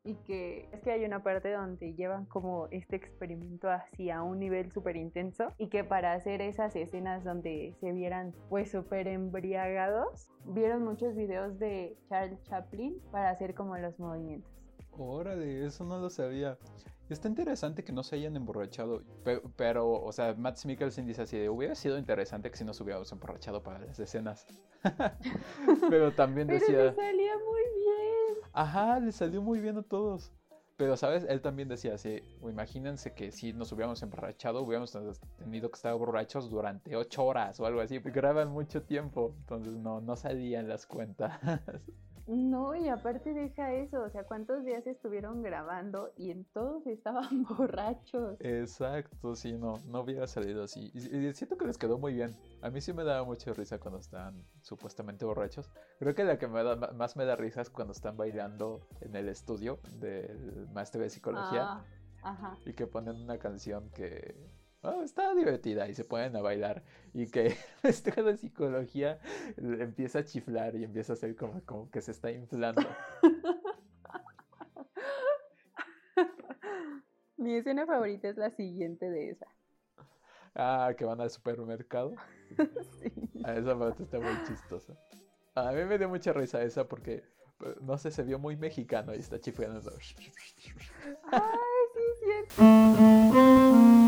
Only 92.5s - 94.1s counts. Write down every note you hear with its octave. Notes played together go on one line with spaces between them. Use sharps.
A3
A3
C4
A#3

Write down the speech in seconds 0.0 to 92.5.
Y que es que hay una parte donde llevan como este experimento así a un nivel súper intenso y que para hacer esas escenas donde se vieran pues súper embriagados, vieron muchos videos de Charles Chaplin para hacer como los movimientos. Órale, eso no lo sabía. Está interesante que no se hayan emborrachado, pero, o sea, Matt Mikkelsen dice así de, hubiera sido interesante que si nos hubiéramos emborrachado para las escenas. pero también decía... Pero le salía muy bien. Ajá, le salió muy bien a todos. Pero, ¿sabes? Él también decía así, imagínense que si nos hubiéramos emborrachado, hubiéramos tenido que estar borrachos durante ocho horas o algo así, graban mucho tiempo, entonces no, no salían las cuentas. No, y aparte deja eso, o sea, ¿cuántos días estuvieron grabando y en todos estaban borrachos? Exacto, sí, no, no hubiera salido así. Y, siento que les quedó muy bien. A mí sí me daba mucha risa cuando estaban supuestamente borrachos. Creo que la que me da, más me da risa es cuando están bailando en el estudio del maestro de psicología. Ah, ajá. Y que ponen una canción que oh, está divertida y se ponen a bailar y que este de psicología empieza a chiflar y empieza a hacer como, como que se está inflando. Mi escena favorita es la siguiente de esa. Ah, que van al supermercado. sí. A ah, esa parte está muy chistosa. A mí me dio mucha risa esa porque, no sé, se vio muy mexicano y está chiflando. Ay,